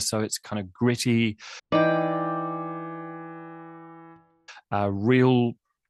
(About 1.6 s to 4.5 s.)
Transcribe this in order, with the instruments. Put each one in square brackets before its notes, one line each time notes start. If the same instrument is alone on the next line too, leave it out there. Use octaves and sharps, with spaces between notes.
[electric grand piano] E3 [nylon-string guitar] D#4 [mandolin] D5 G5 [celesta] D6